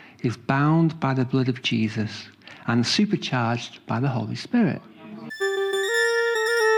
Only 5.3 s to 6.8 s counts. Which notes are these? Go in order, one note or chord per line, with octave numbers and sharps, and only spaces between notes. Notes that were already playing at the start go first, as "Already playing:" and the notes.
Already playing: A6
G4 A6
G4
G4 A6
A#6
A#4
A6
A#6
A4 A#6
A#4 A6
A#6
A4